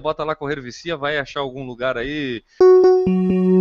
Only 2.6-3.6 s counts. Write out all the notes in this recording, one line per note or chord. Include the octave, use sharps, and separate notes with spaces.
F#4
F#4
F#3
F#3